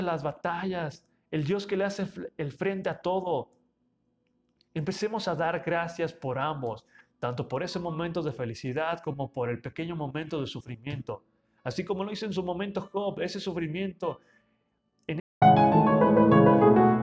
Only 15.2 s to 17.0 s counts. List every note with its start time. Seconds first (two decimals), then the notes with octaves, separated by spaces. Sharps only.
15.42 C#3 E3 G#3 F#5
15.57 G#5
15.72 D#3 F#3 A3 A5
15.87 C#5
16.01 A2 E3 G#3 B4
16.17 B4
16.32 C#3 E3 G#3 C#5
16.46 B4
16.61 B2 A3 G#4
16.76 F#4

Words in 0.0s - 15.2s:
las batallas, el Dios que le hace el frente a todo, empecemos a dar gracias por ambos, tanto por ese momento de felicidad como por el pequeño momento de sufrimiento. Así como lo hizo en su momento Job, ese sufrimiento, en